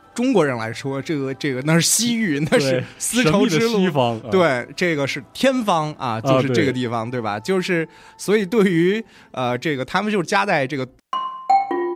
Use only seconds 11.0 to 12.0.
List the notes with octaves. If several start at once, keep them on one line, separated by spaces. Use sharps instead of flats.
C6
G5
F4